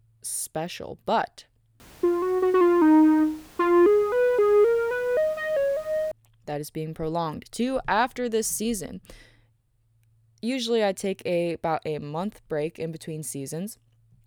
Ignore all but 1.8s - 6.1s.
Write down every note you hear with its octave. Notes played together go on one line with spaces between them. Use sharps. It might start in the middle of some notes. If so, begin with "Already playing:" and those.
F4
F#4
F#4
F#4
F4
D#4
F4
G#4
B4
G#4
A#4
B4
D#5
D#5
C#5
D#5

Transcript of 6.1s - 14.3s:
that is being prolonged to after this season. Usually, I take a about a month break in between seasons